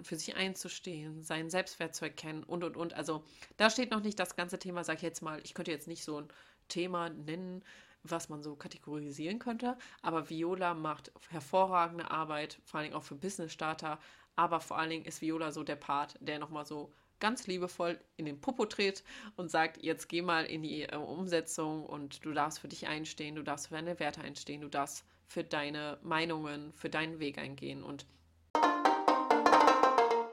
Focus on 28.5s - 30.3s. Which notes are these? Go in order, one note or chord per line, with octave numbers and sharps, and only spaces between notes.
D#4
D4 F4
D#4 G4
C4 D#4
A#3 D4
F4
C4 D#4
D4
C4 D#4
C4
A#3
A#3